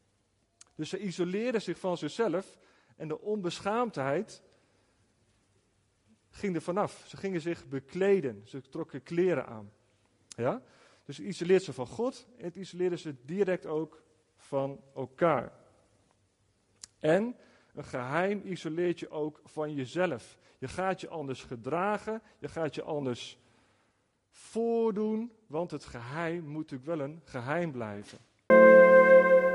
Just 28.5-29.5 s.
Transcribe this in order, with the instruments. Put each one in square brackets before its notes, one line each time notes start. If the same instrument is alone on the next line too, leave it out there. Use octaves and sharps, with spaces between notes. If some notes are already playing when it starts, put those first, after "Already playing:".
Already playing: [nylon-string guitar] F#3 A3 E4 [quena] C5